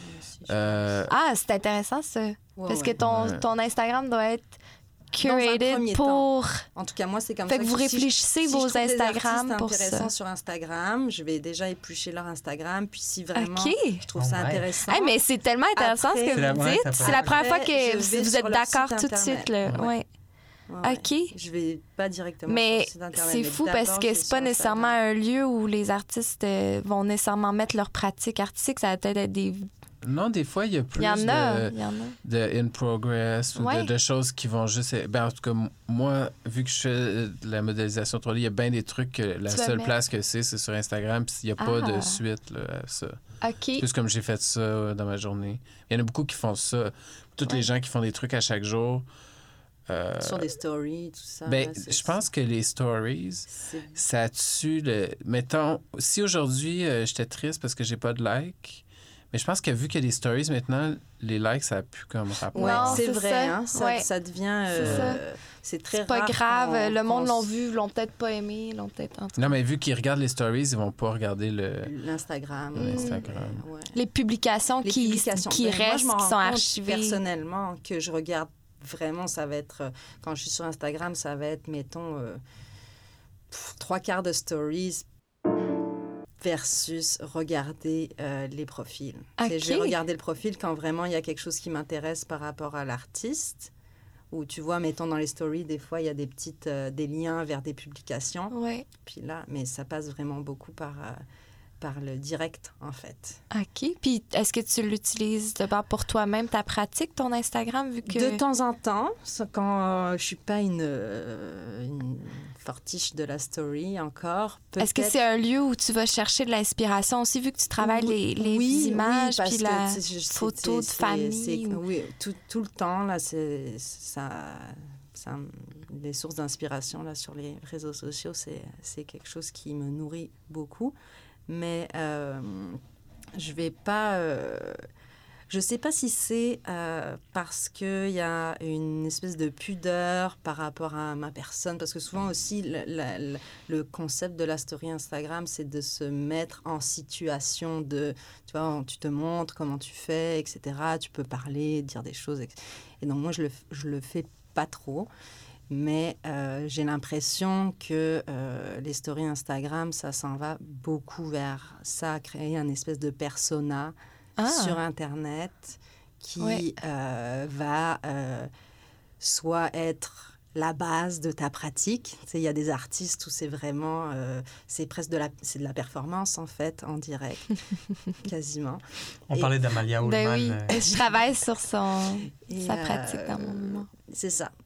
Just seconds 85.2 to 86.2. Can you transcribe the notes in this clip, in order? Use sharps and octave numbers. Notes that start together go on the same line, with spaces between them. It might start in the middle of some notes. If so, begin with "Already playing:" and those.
A#2 F#3 A3 D#4 F4
D4 E4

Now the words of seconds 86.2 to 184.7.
versus regarder euh, les profils. Ok. C'est- Je vais regarder le profil quand vraiment il y a quelque chose qui m'intéresse par rapport à l'artiste. Ou tu vois, mettons dans les stories, des fois, il y a des petites, euh, des liens vers des publications. Ouais. Puis là, mais ça passe vraiment beaucoup par, euh, par le direct, en fait. OK. Puis est-ce que tu l'utilises d'abord pour toi-même, ta pratique, ton Instagram, vu que. De temps en temps, quand euh, je suis pas une, euh, une fortiche de la story encore, Est-ce que c'est un lieu où tu vas chercher de l'inspiration aussi, vu que tu travailles les, les Oui, images, oui, parce puis la je- photo de famille? ou- Oui, tout, tout le temps, là, c'est ça, ça, les sources d'inspiration là sur les réseaux sociaux, c'est c'est quelque chose qui me nourrit beaucoup. Mais euh, je vais pas. euh, je sais pas si c'est euh, parce qu'il y a une espèce de pudeur par rapport à ma personne, parce que souvent aussi le, le- concept de la story Instagram, c'est de se mettre en situation de, tu vois, tu te montres comment tu fais, etc. Tu peux parler, dire des choses, et donc moi je le, je le fais pas trop. Mais euh, j'ai l'impression que euh, les stories Instagram, ça s'en va beaucoup vers ça, créer un espèce de persona Ah. sur Internet qui Ouais. euh, va euh, soit être la base de ta pratique. Il y a des artistes où c'est vraiment, euh, c'est presque de la, c'est de la performance en fait, en direct, quasiment. On Et- parlait d'Amalia Ullman. Ben oui, euh, je travaille sur son, Et, sa euh, pratique dans mon moment. C'est ça.